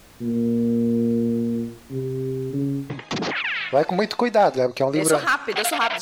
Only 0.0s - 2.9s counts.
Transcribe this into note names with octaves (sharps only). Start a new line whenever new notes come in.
A#2
C3
C#3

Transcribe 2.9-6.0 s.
Vai com muito cuidado, né? Porque é um Eu livro. sou rápido, eu sou rápido.